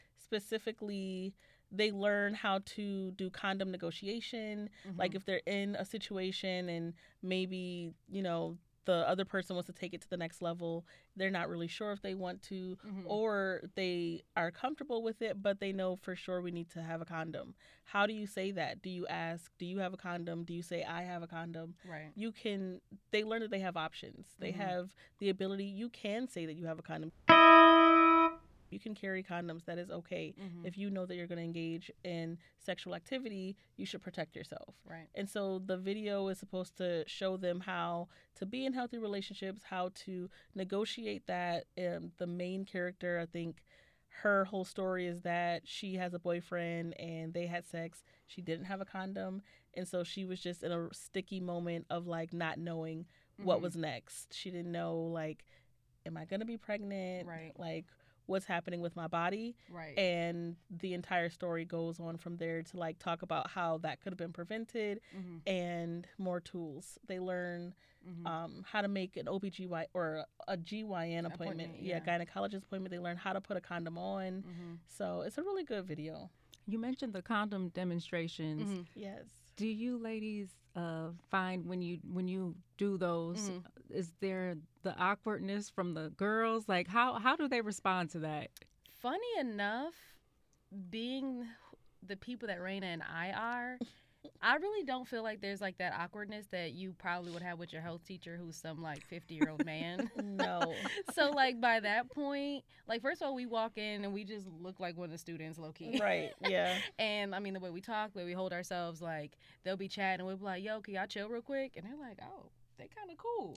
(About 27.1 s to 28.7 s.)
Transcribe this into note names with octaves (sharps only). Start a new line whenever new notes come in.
E4 D#5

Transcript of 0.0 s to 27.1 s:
specifically they learn how to do condom negotiation. Like Mhm. if they're in a situation and maybe you know the other person wants to take it to the next level they're not really sure if they want to Mhm. or they are comfortable with it but they know for sure we need to have a condom. How do you say that? Do you ask do you have a condom? Do you say i have a condom right, you can they learn that they have options. They Mhm. have the ability you can say that you have a condom.